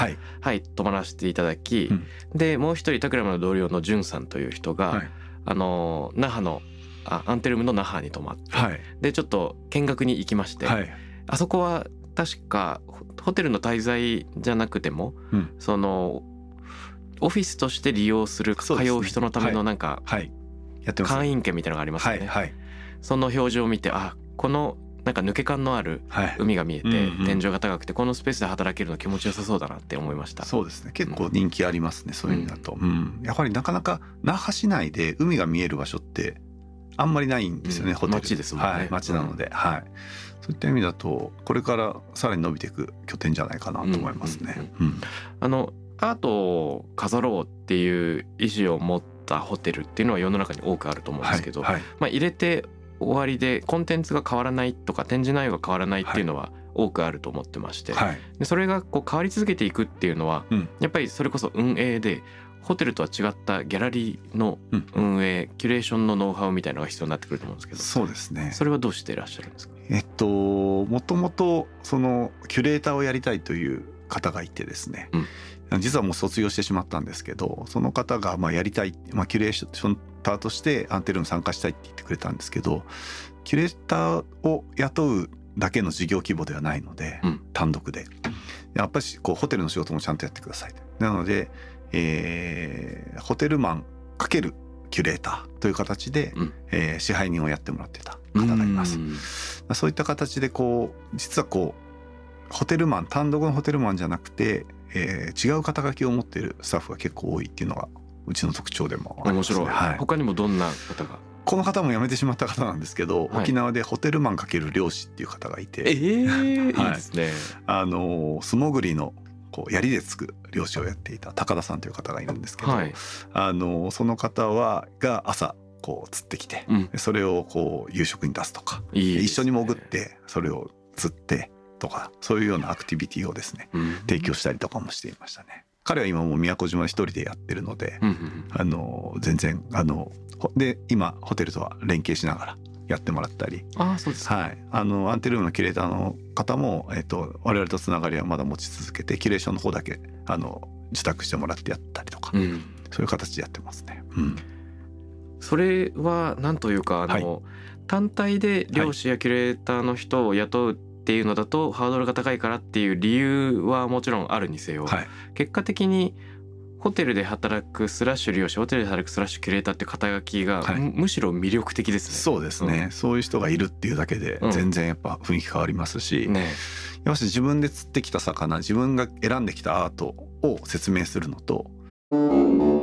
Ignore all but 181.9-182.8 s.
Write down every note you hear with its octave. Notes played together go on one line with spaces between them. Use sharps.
D3
C#2
F#1
D2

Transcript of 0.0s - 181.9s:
はい。はい泊まらせていただき、うん。でもう一人タクラムの同僚のジュンさんという人が、はい。あの那覇のあアンテルムの那覇に泊まって、はい。でちょっと見学に行きまして、はい。あそこは確かホホテルの滞在じゃなくても、うん。そのオフィスとして利用する通そう人のためのなんかはい。会員券みたいなのがありますよね。はい。はい。その表示を見てあこのなんか抜け感のあるはい。海が見えて、うんうん。天井が高くてこのスペースで働けるの気持ちよさそうだなって思いました。そうですね。結構人気ありますね、そういう意味だと、うん。やはりなかなか那覇市内で海が見える場所ってあんまりないんですよね、うん。ホテル。街ですもんね。はい街なので、はい。そういった意味だとこれからさらに伸びていく拠点じゃないかなと思いますね、うん。あのアートを飾ろうっていう意思を持ったホテルっていうのは世の中に多くあると思うんですけど、はいはい。まあ、入れて終わりでコンテンツが変わらないとか展示内容が変わらないっていうのは多くあると思ってまして、はい。でそれがこう変わり続けていくっていうのは、うん。やっぱりそれこそ運営でホテルとは違ったギャラリーのうん。運営、キュレーションのノウハウみたいなのが必要になってくると思うんですけどそうですね。それはどうしていらっしゃるんですか？えっともともとそのキュレーターをやりたいという方がいてですね、実はもう卒業してしまったんですけどその方がまあやりたい、まあ、キュレーションターとしてアンテルーム参加したいって言ってくれたんですけどキュレーターを雇うだけの事業規模ではないので、うん。単独で。やっぱりこうホテルの仕事もちゃんとやってくださいなので、えーホテルマンかけるキュレーターという形で、うん。えー支配人をやってもらってた方がいます。そういった形でこう実はこうホテルマン単独のホテルマンじゃなくて、えー違う肩書きを持っているスタッフが結構多いっていうのがうちの特徴でもあります、ね。面白い、はい、他にもどんな方が？この方も辞めてしまった方なんですけど、はい沖縄でホテルマンかける漁師っていう方がいて、えー、はい。いいですね。あの素潜りのこう槍でつく漁師をやっていた高田さんという方がいるんですけど、はい、あのその方はが朝こう釣ってきて、うん、それをこう夕食に出すとかね。一緒に潜ってそれを釣ってとかそういうようなアクティビティをですねうん。提供したりとかもしていましたね。彼は今もう宮古島で一人でやってるので、うんうんあの全然あのほで今ホテルとは連携しながらやってもらったり、ああそうですか、はい、あのアンテルームのキュレーターの方も、えっと我々とつながりはまだ持ち続けてキュレーションの方だけあの受託してもらってやったりとか、うん、そういう形でやってますね。うん、それはなんというかあの、単体で漁師やキュレーターの人を雇うっていうのだとハードルが高いからっていう理由はもちろんあるにせよ、はい、結果的にホテルで働くスラッシュ漁師ホテルで働くスラッシュキュレーターって肩書きが、はい。むむしろ魅力的ですね。そうですね、そういう人がいるっていうだけでうん。全然やっぱ雰囲気変わりますし、ねやっぱし自分で釣ってきた魚自分が選んできたアートを説明するのと